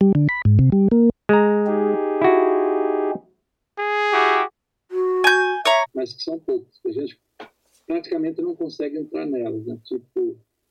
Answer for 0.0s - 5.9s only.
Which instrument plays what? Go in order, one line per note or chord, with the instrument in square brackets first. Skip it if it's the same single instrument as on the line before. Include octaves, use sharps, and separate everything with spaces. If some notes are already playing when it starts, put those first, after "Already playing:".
[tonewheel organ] G3
D3
B5
G#2
C3
G3
A#3
[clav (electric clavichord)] G#3 A#5
[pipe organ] D#4 G4 G#4
[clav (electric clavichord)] E4 F#4
[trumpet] G#4
[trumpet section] E4 F#4 G4
[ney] F#4
[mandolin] G#5 G6
[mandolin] C#5 A#5 [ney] E5